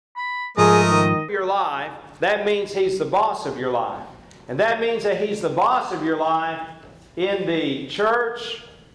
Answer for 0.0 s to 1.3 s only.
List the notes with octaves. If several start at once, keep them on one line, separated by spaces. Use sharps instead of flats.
B5
G#2 F3 A3 G#4 A#4 D#5 D#6
D#3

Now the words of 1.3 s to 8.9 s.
your life, that means he's the boss of your life. And that means that he's the boss of your life in the church,